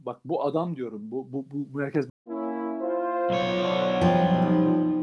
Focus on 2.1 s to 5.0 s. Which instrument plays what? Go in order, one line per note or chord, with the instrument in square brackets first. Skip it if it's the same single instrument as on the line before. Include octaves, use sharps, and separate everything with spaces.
[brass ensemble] A#3 C#4 E4
F4 C5
[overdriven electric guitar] B1 C#5
[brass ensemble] D3
[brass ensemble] C2 F#2 G3 [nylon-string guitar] F3 [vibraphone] G5
[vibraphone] D#4